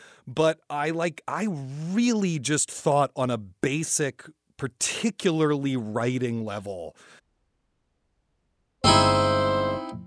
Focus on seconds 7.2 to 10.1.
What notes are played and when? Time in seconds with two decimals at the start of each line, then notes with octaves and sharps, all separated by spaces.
8.84 G1 G#3 C4 D#4 E4 C5